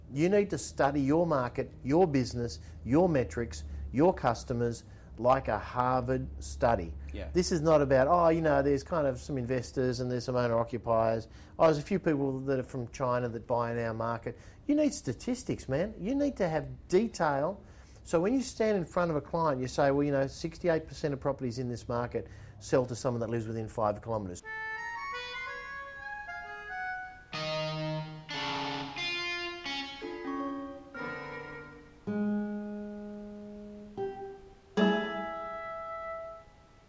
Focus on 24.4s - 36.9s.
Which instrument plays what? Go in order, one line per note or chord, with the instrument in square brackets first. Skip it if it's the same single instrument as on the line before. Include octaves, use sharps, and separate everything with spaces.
[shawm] A4
A#5
C#6
B4
C6
C#5
G#5
F5
G#4
F#5
[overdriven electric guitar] D#3 D#5
C#3 D4
F4
C#4
[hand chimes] D4 F4 A4 G#6
C#4 C#6
C#5
[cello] D3 A#4 [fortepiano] B3 C4 [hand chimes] F6
[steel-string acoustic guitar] G#3
G4
[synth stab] G3 A3 E4 [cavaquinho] G#4 A5 [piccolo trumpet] E5